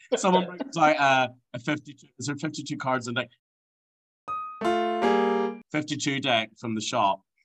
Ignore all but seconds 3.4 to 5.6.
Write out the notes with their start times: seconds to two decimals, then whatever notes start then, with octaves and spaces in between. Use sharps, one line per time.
4.28 D#6
4.61 A3 F4
5.02 G3 A#3 G#4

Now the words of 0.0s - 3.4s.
someone brings out uh, a 52, is there 52 cards in deck?